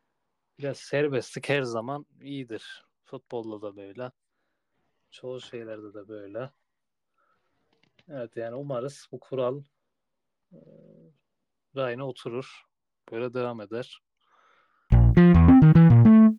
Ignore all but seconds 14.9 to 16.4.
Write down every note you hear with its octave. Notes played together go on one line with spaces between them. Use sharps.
A#1
F3
E2
C4
D#3
E3
A#2
A3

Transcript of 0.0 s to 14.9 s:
biraz serbestlik her zaman iyidir. Futbolda da böyle. Çoğu şeylerde de böyle. Evet yani umarız bu kural e, rayına oturur. Böyle devam eder.